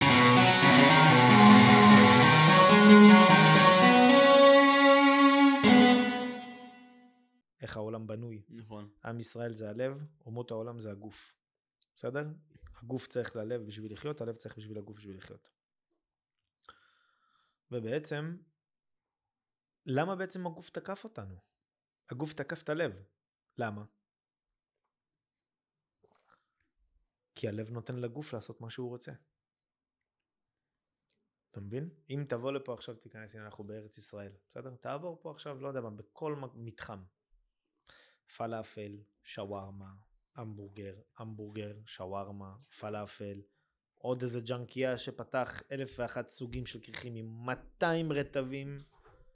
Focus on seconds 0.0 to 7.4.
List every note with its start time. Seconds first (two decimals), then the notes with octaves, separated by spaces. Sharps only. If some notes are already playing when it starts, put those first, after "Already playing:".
0.02 C#3
0.10 B2
0.37 F#3
0.62 C#3
0.71 B2
0.78 C#3
0.90 D#3
1.09 B2
1.30 G#2
1.50 B2
1.70 G#2
1.91 C#3
1.96 B2
2.23 D#3
2.49 F#3
2.69 G#3
2.89 G#3
3.09 F#3
3.30 D#3
3.56 F#3
3.82 B3
4.09 C#4
5.64 G#3
5.68 B3